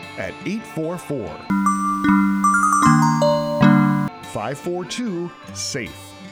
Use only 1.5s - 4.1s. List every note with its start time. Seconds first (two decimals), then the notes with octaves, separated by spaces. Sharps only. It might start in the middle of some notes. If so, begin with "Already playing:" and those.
Already playing: G3 D4
1.66 D6
2.04 G3 D4
2.44 D6
2.54 F6
2.63 D#6
2.73 D6
2.82 D#3 A#3 D4 C6
3.02 A#5
3.22 D5
3.61 D3 G3 A#3 D4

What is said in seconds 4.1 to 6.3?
542 SAFE.